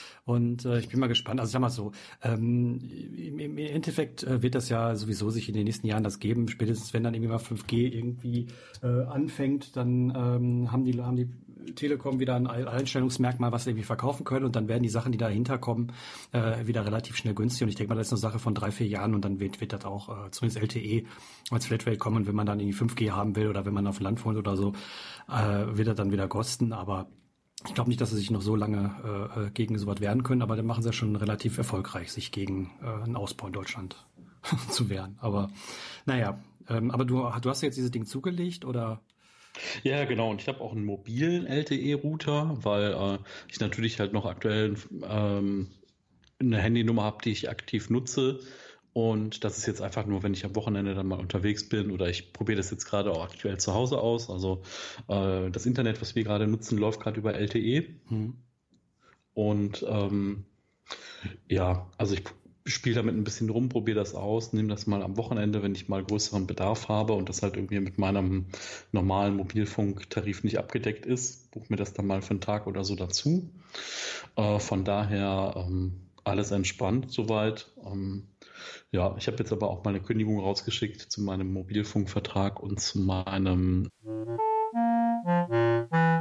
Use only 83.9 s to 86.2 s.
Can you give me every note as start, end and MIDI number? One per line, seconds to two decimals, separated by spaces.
84.03 84.26 45
84.26 84.38 46
84.38 84.65 69
84.75 85.16 58
85.26 85.41 53
85.49 85.79 46
85.93 86.17 52